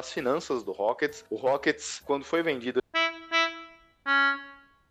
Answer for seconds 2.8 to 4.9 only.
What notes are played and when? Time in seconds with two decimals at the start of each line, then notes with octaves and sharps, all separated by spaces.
2.95 E4
3.32 E4
4.07 C#4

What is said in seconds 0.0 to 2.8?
as finanças do Rockets. O Rockets, quando foi vendido